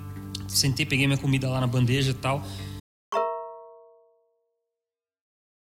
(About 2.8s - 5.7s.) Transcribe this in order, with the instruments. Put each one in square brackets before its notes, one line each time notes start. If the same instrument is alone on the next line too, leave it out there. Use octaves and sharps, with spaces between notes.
[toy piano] A#4 E5 A#5 C#6